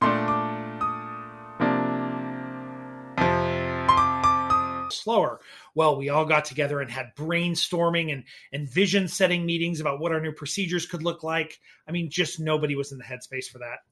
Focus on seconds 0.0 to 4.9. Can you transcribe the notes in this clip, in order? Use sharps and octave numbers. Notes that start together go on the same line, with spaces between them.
A#2 A3 D4 C6
D6
D#6
C3 F3 A#3 D4
F2 C3 F3
C6
D6
D6
D#6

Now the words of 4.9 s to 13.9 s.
slower. Well, we all got together and had brainstorming and, and vision setting meetings about what our new procedures could look like. I mean, just nobody was in the headspace for that.